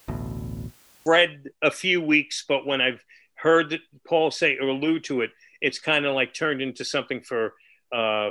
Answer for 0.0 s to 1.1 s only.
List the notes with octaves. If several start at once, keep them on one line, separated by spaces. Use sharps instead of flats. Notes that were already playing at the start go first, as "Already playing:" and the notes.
A1 D2 B2